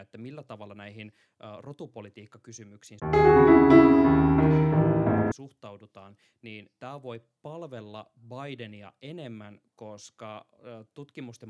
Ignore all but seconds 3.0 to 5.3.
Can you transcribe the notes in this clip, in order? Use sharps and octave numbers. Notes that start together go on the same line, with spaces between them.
D#2
G#4
F#4
C#3
E4
C#3 E4
D#2
D#3
A1
G#2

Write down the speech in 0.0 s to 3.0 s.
että millä tavalla näihin rotupolitiikkakysymyksiin